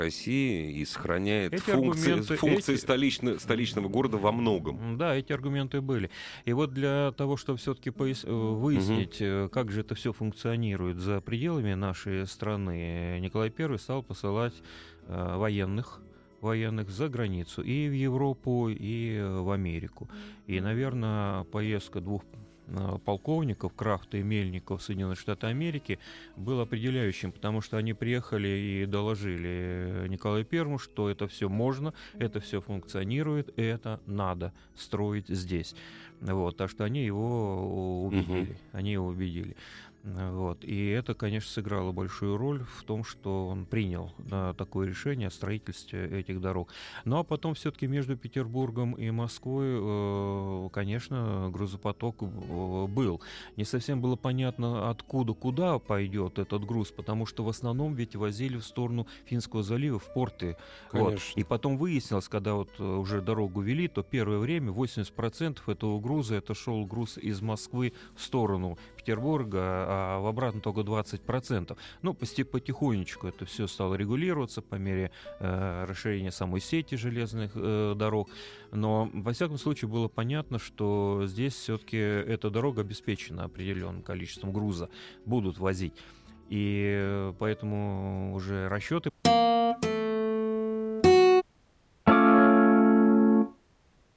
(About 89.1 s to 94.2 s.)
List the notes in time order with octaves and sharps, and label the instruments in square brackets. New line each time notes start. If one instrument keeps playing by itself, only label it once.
[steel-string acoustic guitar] A#3
A3
F#4
[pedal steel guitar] A3 C#4 F4 C#5 D6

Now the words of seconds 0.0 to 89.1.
России и сохраняет эти функции, функции эти... столично, столичного города во многом. Да, эти аргументы были. И вот для того, чтобы все-таки пояс... Э, выяснить, угу. как же это все функционирует за пределами нашей страны, Николай I стал посылать э, военных военных за границу, и в Европу, и в Америку. И, наверное, поездка двух Э, полковников Крафта и Мельников Соединенных Штатов Америки был определяющим, потому что они приехали и доложили Николаю Первому, что это все можно, это все функционирует, это надо строить здесь. Вот, так что они его убедили. Угу. Они его убедили. Вот. И это, конечно, сыграло большую роль в том, что он принял да, такое решение о строительстве этих дорог. Ну а потом все-таки между Петербургом и Москвой, э, конечно, грузопоток э, был. Не совсем было понятно, откуда, куда пойдет этот груз, потому что в основном ведь возили в сторону Финского залива, в порты. Вот. И потом выяснилось, когда вот э, уже дорогу вели, то первое время 80% этого груза это шел груз из Москвы в сторону Петербурга, а в обратно только 20%. Ну, потихонечку это все стало регулироваться по мере э, расширения самой сети железных э, дорог. Но, во всяком случае, было понятно, что здесь все-таки эта дорога обеспечена определенным количеством груза, будут возить. И поэтому уже расчеты